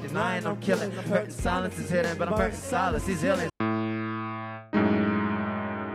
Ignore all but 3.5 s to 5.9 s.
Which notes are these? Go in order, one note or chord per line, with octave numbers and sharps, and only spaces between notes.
A2
F#2 A2 G#3 D#4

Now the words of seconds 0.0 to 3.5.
denying I'm killing. Hurting silence is hidden, but I'm hurting silence. He's healing.